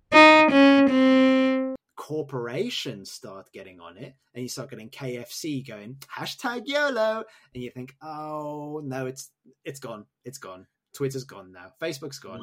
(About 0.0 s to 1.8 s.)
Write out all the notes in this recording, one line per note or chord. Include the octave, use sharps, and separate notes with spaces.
D#4
C#4
C4